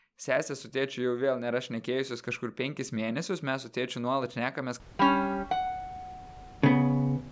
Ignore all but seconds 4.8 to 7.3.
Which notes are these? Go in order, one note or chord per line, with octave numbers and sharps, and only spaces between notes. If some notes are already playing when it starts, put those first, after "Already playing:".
G3 C#4
F#5
C#3 B3